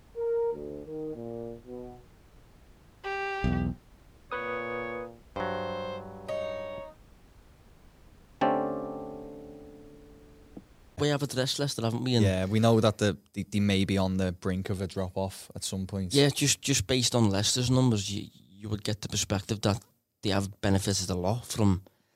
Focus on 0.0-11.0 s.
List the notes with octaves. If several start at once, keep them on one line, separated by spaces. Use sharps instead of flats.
A#4
D2
D#3
A#2
B2
G4
B1 E2
A#2 B4 C#5 D#6
G2 F#3 C5
D#4 C#5
D3 A3 C4 C#4 G4 D5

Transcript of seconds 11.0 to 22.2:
we have addressed Leicester, haven't we? And yeah, we know that the, they, they may be on the brink of a drop off at some point. Yeah, just just based on Leicester's numbers, you you would get the perspective that they have benefited a lot from